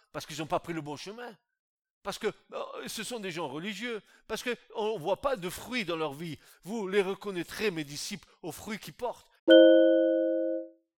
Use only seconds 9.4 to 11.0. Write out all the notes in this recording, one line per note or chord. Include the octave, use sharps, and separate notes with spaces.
E4 C5 D#5 F#6 G7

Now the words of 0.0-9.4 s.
Parce qu'ils n'ont pas pris le bon chemin. Parce que oh, ce sont des gens religieux, parce qu'on ne voit pas de fruits dans leur vie. Vous les reconnaîtrez, mes disciples, aux fruits qu'ils portent.